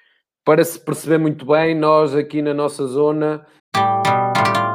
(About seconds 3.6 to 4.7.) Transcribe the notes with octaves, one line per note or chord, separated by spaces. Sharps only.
A2 G3 G4
B2 G3
A2 G3 F4
G4
F4